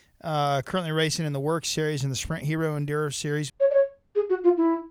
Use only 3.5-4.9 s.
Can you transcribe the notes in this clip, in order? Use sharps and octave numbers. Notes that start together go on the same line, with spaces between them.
C#5
D5
C#5
G#4
F#4
F4
E4